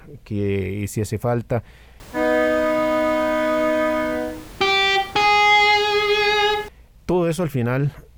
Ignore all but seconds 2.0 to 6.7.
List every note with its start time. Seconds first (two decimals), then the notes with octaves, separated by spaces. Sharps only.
2.15 B3 D#4
4.61 G4
5.16 G#4